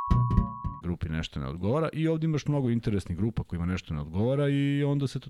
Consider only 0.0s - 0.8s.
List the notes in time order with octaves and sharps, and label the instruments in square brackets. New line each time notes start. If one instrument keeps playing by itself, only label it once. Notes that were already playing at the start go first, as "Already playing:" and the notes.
Already playing: [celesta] B5 C#6
[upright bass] B2
C3
C#3
C#3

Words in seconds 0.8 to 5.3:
grupi nešto ne odgovara i ovdje imaš mnogo interesnih grupa kojima nešto ne odgovara i onda se to